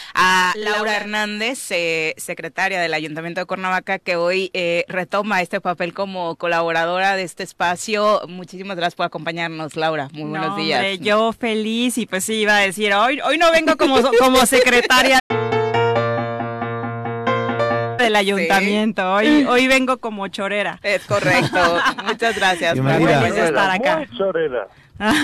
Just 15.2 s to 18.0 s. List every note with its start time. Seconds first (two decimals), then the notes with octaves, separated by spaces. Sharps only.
15.30 A#2 A4
15.52 A#2 A4
15.74 A#2 A#4
15.96 A#2 D5
16.18 A#2
16.40 A#2
16.61 A#2
16.83 A#2
17.05 A#2
17.27 A#2 C5
17.49 A#2
17.59 D5
17.70 A#2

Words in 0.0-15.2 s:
a Laura Hernández, eh, secretaria del Ayuntamiento de Cuernavaca, que hoy eh, retoma este papel como colaboradora de este espacio. Muchísimas gracias por acompañarnos, Laura. Muy buenos días. yo feliz y pues sí, iba a decir, hoy, hoy no vengo como, como secretaria